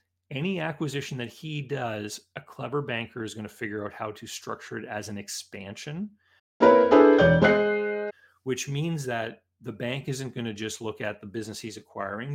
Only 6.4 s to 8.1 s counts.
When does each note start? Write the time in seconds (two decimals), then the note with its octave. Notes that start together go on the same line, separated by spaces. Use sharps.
6.60 A#3 C4 E4 A#4 B4 C#5
6.91 D4 E4 G#4 A4 B4 C5
7.18 E1 C#5 D5 G6
7.42 G#3 C5 D#5 F#6 C7